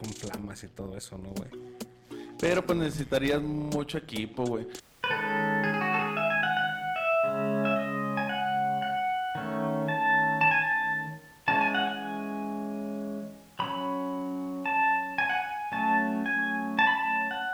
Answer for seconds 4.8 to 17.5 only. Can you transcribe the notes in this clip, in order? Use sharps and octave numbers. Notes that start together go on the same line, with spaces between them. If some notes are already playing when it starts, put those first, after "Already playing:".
B4
D#3 G#3 C#4 A4
G#4
G#4
F#4
A4
G#4
E5
G#5
F#5
F#5
F#5
E5
C#3 G#3 C#4
E5
D#5
G#5
F#5
F#5
D#3 A3 C#4
A5
A5
G#5
A5
E3 G#3 C#4 A5
G#5
F#5
G#5
F#3 C#4 B5
A5
G#5
F#5
G#5
F#3 A3 C#4 A5
G#5
A5
B5
A5
F#5